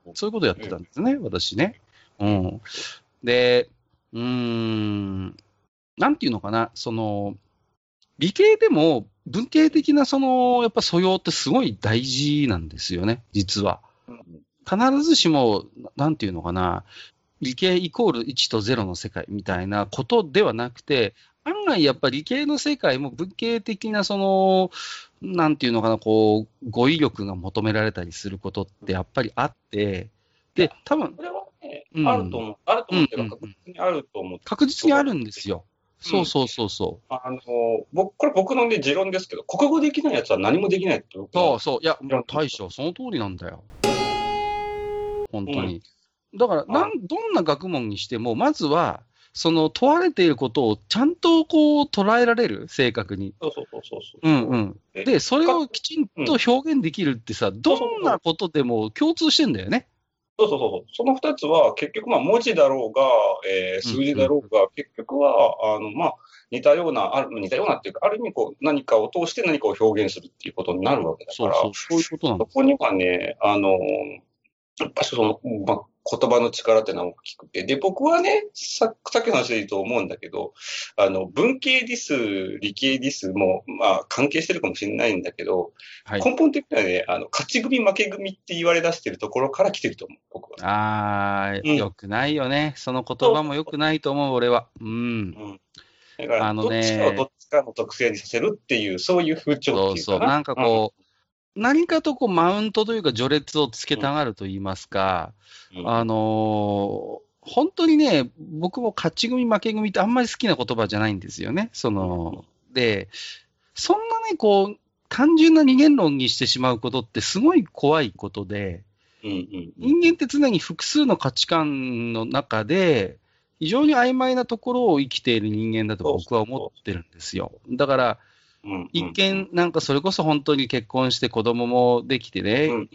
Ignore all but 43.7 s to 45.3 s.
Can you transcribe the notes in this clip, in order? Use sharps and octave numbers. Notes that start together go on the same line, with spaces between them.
G#4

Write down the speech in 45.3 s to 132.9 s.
本当に。だから、なん、どんな学問にしても、まずは、その問われていることをちゃんとこう捉えられる、正確に。そうそうそうそうそう。うんうん。でで、それをきちんと表現できるってさ、どんなことでも共通してんだよね。そうそうそう。その二つは、結局、まあ、文字だろうが、えー数字だろうが、結局は、あの、まあ、似たような、ある似たようなっていうか、ある意味、こう、何かを通して何かを表現するっていうことになるわけだから、そうそう、そういうことなんだ。そこにはね、あの、やっぱりその、まあ、言葉の力ってのは大きくて。で、僕はね、ささっきの話で言うと思うんだけど、あの、文系ディス、理系ディスも、まあ、関係してるかもしれないんだけど、はい。根本的にはね、あの、勝ち組負け組って言われ出してるところから来てると思う、僕は。ああ、うんよくないよね。その言葉もよくないと思う、俺は。うん。うん。だから、どっちかをどっちかの特性にさせるっていう、そういう風潮そうそう。っていうかな。なんかこう、何かとこう、マウントというか序列をつけたがると言いますか、うん、あのー本当にね、僕も勝ち組負け組ってあんまり好きな言葉じゃないんですよね。その、で、そんなね、こう、単純な二元論にしてしまうことってすごい怖いことで、うんうん人間って常に複数の価値観の中で、非常に曖昧なところを生きている人間だと僕は思ってるんですよ。だから、うん。一見、なんかそれこそ本当に結婚して子供もできてね、うん。